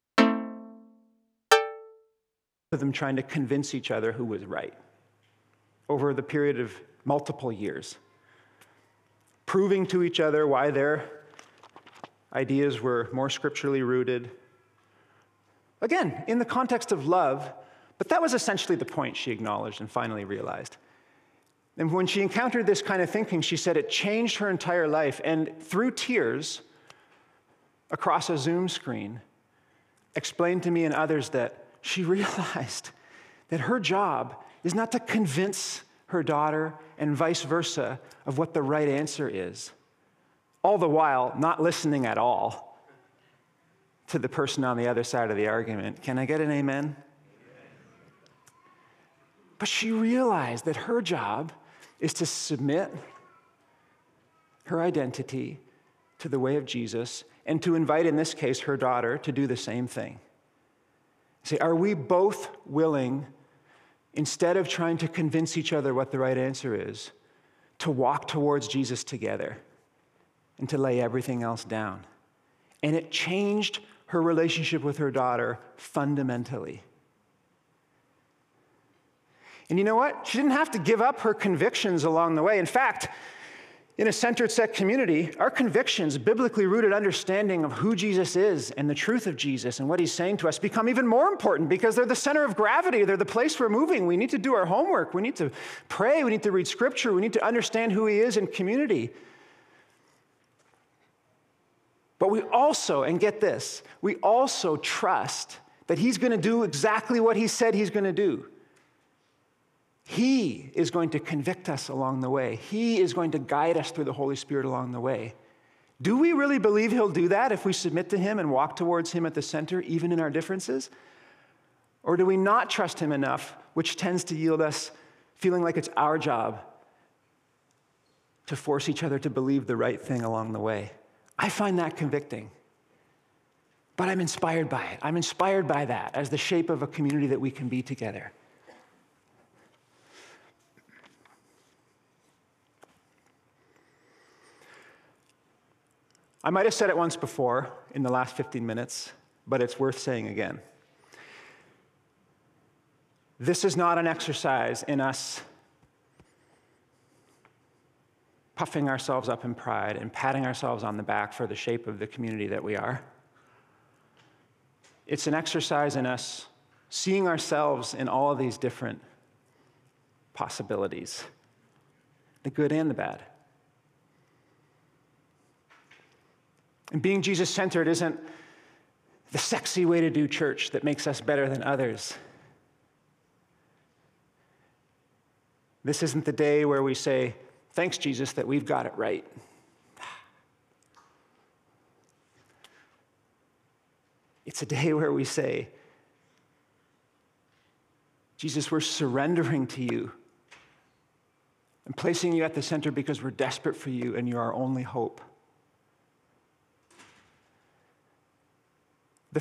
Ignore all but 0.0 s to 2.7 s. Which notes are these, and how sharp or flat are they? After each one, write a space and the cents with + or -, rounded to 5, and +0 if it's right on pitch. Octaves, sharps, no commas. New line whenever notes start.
A3 +25 C4 +10 D#4 +40
A4 +10 D5 +10 G5 +15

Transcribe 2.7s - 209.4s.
of them trying to convince each other who was right over the period of multiple years proving to each other why their ideas were more scripturally rooted. Again, in the context of love, but that was essentially the point she acknowledged and finally realized. And when she encountered this kind of thinking, she said it changed her entire life. And through tears, across a Zoom screen, explained to me and others that she realized that her job is not to convince her daughter and vice versa of what the right answer is, all the while not listening at all to the person on the other side of the argument. Can I get an amen? But she realized that her job is to submit her identity to the way of Jesus and to invite, in this case, her daughter to do the same thing. Say, are we both willing, instead of trying to convince each other what the right answer is, to walk towards Jesus together and to lay everything else down? And it changed her relationship with her daughter fundamentally. And you know what? She didn't have to give up her convictions along the way. In fact, in a centered set community, our convictions, biblically rooted understanding of who Jesus is and the truth of Jesus and what he's saying to us become even more important because they're the center of gravity. They're the place we're moving. We need to do our homework. We need to pray. We need to read scripture. We need to understand who he is in community. But we also, and get this, we also trust that he's going to do exactly what he said he's going to do. He is going to convict us along the way. He is going to guide us through the Holy Spirit along the way. Do we really believe He'll do that if we submit to Him and walk towards Him at the center, even in our differences? Or do we not trust Him enough, which tends to yield us feeling like it's our job to force each other to believe the right thing along the way? I find that convicting. But I'm inspired by it. I'm inspired by that as the shape of a community that we can be together. I might have said it once before in the last 15 minutes, but it's worth saying again. This is not an exercise in us puffing ourselves up in pride and patting ourselves on the back for the shape of the community that we are. It's an exercise in us seeing ourselves in all of these different possibilities the good and the bad. And being Jesus centered isn't the sexy way to do church that makes us better than others. This isn't the day where we say, Thanks, Jesus, that we've got it right. It's a day where we say, Jesus, we're surrendering to you and placing you at the center because we're desperate for you and you're our only hope. The